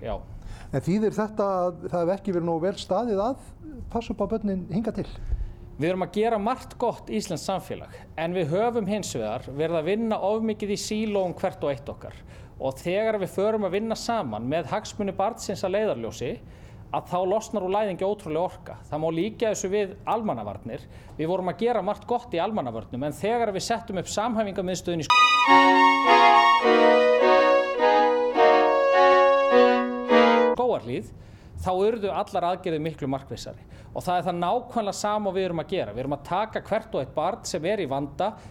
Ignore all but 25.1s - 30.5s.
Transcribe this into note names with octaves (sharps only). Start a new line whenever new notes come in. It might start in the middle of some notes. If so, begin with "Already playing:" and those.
Already playing: B5 D#6
C#4 F#4 A#5 C#6
A#5 C#6
B3 F4 G#4 A#5 C#6
A#5 C#6
A#3 D#4 F#4 B4 D#5
B3 D#4 F#4 C#5
B3 D#4 G#4 B4
A#3 D#4 F#4 C#5
C#4 F#4
B3 F#4
A#3 D#4 G#4 B4